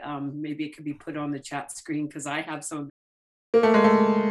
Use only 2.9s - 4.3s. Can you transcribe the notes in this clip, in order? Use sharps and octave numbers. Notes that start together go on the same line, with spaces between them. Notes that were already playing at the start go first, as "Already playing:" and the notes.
A#3
A3
G#3
A3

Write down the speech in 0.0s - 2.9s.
Um, maybe it could be put on the chat screen because I have some of